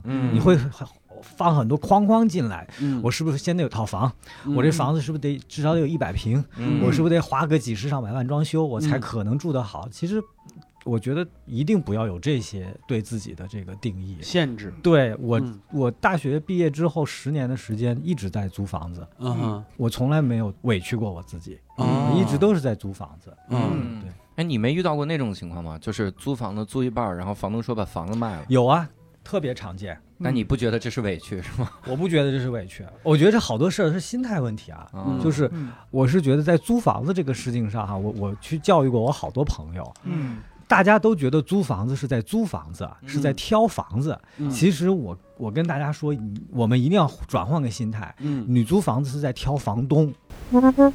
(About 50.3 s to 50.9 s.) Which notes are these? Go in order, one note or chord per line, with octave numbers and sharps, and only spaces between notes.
B3
C4
C#4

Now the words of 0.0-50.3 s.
嗯你会放很多框框进来，嗯，我是不是先得有套房？嗯我这房子是不是得至少得有一百平？嗯我是不是得花个几十上百万装修，我才嗯可能住得好？其实，我觉得一定不要有这些对自己的这个定义。限制，对我，嗯我大学毕业之后十年的时间一直在租房子，嗯哼我从来没有委屈过我自己，哦一直都是在租房子。嗯对，哎，你没遇到过那种情况吗？就是租房子租一半，然后房东说把房子卖了，有啊，特别常见。那你不觉得这是委屈是吗？我不觉得这是委屈，我觉得这好多事儿是心态问题啊。啊。就是嗯。我是觉得在租房子这个事情上哈，我我去教育过我好多朋友，嗯。大家都觉得租房子是在租房子，是在挑房子。嗯。其实我我跟大家说，我们一定要转换个心态，嗯，你租房子是在挑房东，啊